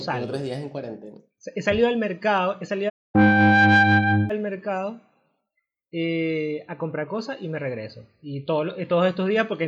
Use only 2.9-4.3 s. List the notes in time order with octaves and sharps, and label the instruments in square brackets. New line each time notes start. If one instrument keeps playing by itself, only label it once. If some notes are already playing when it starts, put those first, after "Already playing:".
[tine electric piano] G#2 [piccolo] G5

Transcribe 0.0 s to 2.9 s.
no tengo tres días en cuarentena. He salido al mercado, he salido